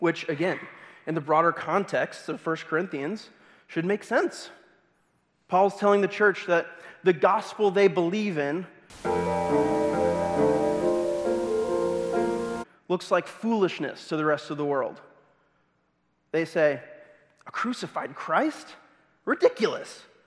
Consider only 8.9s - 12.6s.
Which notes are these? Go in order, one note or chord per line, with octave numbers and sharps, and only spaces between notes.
F2 A#4
D5
D3 A3 D#4
D5
F2 C5
D5
D3 A3 D#4 C5
D5
F3 D#5
D5
A#3 F4 C5
A4
C5
F3 A#4
A#3 F4